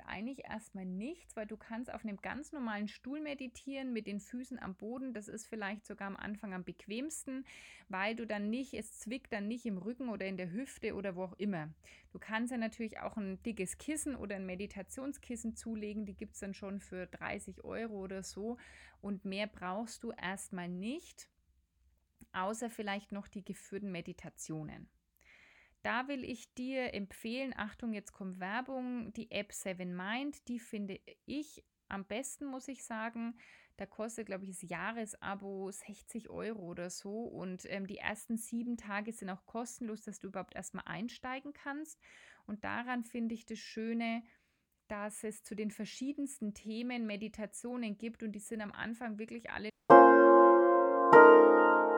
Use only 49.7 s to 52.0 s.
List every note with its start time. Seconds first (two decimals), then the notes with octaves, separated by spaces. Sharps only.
49.90 A#3 C#4 F4 C5
51.12 A3 D#4 A#4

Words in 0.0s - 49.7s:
eigentlich erstmal nichts, weil du kannst auf einem ganz normalen Stuhl meditieren mit den Füßen am Boden. Das ist vielleicht sogar am Anfang am bequemsten, weil du dann nicht, es zwickt dann nicht im Rücken oder in der Hüfte oder wo auch immer. Du kannst ja natürlich auch ein dickes Kissen oder ein Meditationskissen zulegen, die gibt es dann schon für 30 Euro oder so und mehr brauchst du erstmal nicht außer vielleicht noch die geführten Meditationen. Da will ich dir empfehlen, Achtung, jetzt kommt Werbung, die App Seven Mind, die finde ich am besten, muss ich sagen. Da kostet, glaube ich, das Jahresabo 60 Euro oder so. Und ähm, die ersten sieben Tage sind auch kostenlos, dass du überhaupt erstmal einsteigen kannst. Und daran finde ich das Schöne, dass es zu den verschiedensten Themen Meditationen gibt und die sind am Anfang wirklich alle